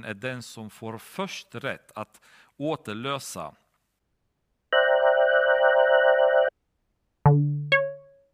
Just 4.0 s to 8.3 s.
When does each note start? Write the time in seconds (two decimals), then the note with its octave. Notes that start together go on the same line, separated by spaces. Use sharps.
4.73 C5 D5 E5 G5 A#5 F#6
7.26 D3
7.72 C#5